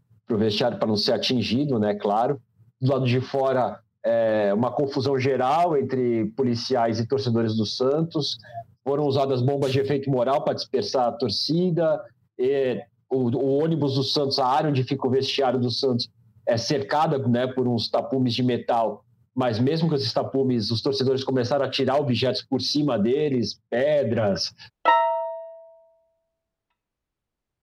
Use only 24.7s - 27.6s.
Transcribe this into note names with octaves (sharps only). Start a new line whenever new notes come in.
E5 A#5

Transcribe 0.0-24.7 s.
pro vestiário para não ser atingido, né? Claro. Do lado de fora, é, uma confusão geral entre policiais e torcedores do Santos. Foram usadas bombas de efeito moral para dispersar a torcida. O, o, ônibus do Santos, a área onde fica o vestiário do Santos, é cercada né, por uns tapumes de metal mas mesmo com esses tapumes, os torcedores começaram a tirar objetos por cima deles, pedras,